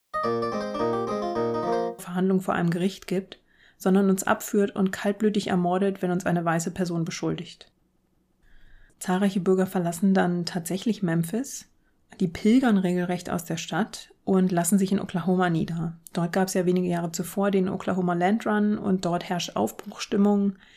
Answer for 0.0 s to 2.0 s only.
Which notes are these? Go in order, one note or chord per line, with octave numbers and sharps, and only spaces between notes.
D#5
A#2 D5
D5
G#3 C4
C5
D4
A#2 D#4
G4
G#3 C4 G#4
F4
A#2 D#4
D#4
F3 A#3
C5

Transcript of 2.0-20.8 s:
Verhandlung vor einem Gericht gibt, sondern uns abführt und kaltblütig ermordet, wenn uns eine weiße Person beschuldigt. Zahlreiche Bürger verlassen dann tatsächlich Memphis, die pilgern regelrecht aus der Stadt und lassen sich in Oklahoma nieder. Dort gab es ja wenige Jahre zuvor den Oklahoma Land Run und dort herrscht Aufbruchstimmung.